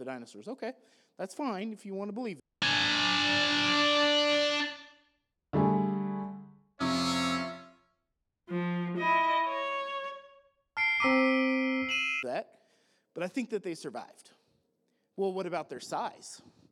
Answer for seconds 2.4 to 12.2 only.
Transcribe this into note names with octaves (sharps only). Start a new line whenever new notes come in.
D4 G#5
D3 G3 A3 G#4
F2 C3 C#4 F4 C#5 E5
F3
E4 D#5
C#5
A5 F6 C7 D7
C4 A#5 D6 E6 B6 D#7
D#7 E7 F#7